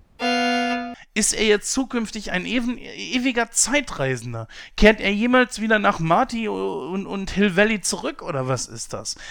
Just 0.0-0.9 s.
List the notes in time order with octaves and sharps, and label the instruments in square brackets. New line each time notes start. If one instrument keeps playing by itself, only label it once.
[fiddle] B3 F5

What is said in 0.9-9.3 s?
Ist er jetzt zukünftig ein even, ewiger Zeitreisender? Kehrt er jemals wieder nach Marty und, und Hill Valley zurück oder was ist das?